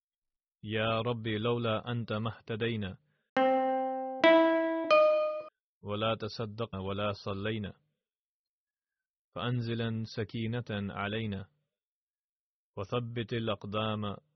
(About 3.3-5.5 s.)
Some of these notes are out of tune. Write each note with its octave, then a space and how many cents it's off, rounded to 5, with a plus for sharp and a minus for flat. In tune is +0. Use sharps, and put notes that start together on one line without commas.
C4 +0
E4 -15
D#5 -25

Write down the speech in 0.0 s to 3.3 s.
يا ربي لولا أنت ما اهتدينا